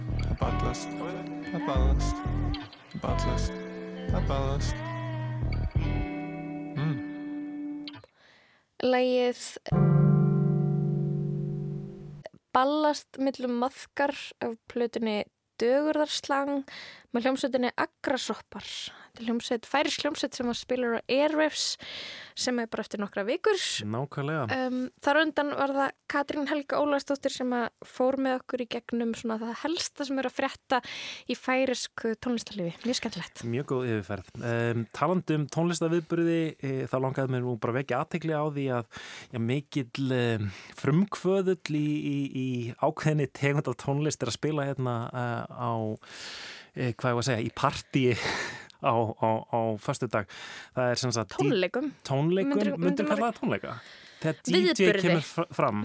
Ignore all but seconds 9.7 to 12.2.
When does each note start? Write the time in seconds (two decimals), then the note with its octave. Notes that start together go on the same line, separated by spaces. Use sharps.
9.72 D3 F3 G3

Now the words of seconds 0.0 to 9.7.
ballast, ballast, ballast, ballast. Mm. Lægið